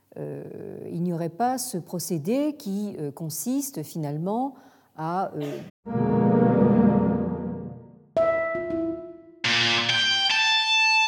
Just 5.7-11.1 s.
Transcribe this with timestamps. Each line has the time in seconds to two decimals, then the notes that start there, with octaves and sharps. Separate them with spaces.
5.87 F2 B2 D3 G3 G#3 A#3
8.17 E5
8.55 F4
8.70 E4
9.45 A#2
9.90 G5
10.31 A5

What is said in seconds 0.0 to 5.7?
il n'y aurait pas ce procédé qui consiste finalement à